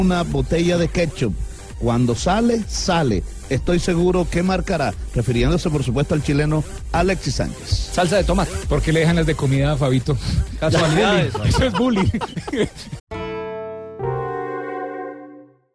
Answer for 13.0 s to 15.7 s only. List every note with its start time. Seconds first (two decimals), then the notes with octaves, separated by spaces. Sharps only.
13.11 F#2 C3 A3 E4
13.99 C3 D4 F#4 G4 A#4 C5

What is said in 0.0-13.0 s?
una botella de ketchup. Cuando sale, sale. Estoy seguro que marcará, refiriéndose por supuesto al chileno Alexis Sánchez. Salsa de tomate. ¿Por qué le dejan las de comida a Fabito? Casualidades. Eso es bullying.